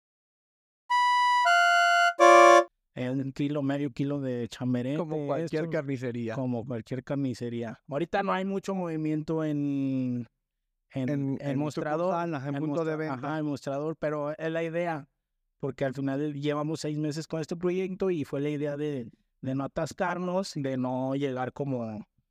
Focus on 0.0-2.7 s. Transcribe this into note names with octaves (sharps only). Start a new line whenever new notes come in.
B5
F5 F#6
F4 C#5 D5 D6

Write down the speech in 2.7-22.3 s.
eh, un kilo, medio kilo de chamberete. Como cualquier esto, carnicería. Como cualquier carnicería. Ahorita no hay mucho movimiento en, en, en mostrador. en punto de venta. Ajá, en mostrador, pero es la idea, porque al final llevamos seis meses con este proyecto y fue la idea de, de no atascarnos, de no llegar como,